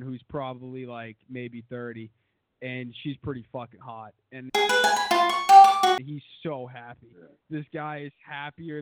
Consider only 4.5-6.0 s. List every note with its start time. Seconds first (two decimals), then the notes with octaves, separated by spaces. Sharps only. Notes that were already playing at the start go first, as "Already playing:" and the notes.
4.55 G#4
4.69 B4
4.84 G#5
4.96 B5
5.11 F4
5.29 C#6
5.49 G4
5.64 D6
5.83 F#4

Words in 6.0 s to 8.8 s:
he's so happy. This guy is happier